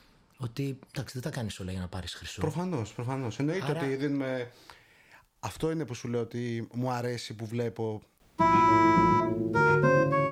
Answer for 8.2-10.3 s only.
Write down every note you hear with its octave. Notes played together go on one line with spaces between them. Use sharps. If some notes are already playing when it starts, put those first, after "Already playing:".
A#1 E4
A#1
A2
E3
A#1
A#1
A2
E3
D2 A#4
D2
C#3 C5
E3
C#5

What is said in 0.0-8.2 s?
ότι εντάξει, δεν τα κάνεις όλα για να πάρεις χρυσό. Προφανώς, προφανώς. Εννοείται Άρα- ότι δίνουμε... Αυτό είναι που σου λέω ότι μου αρέσει που βλέπω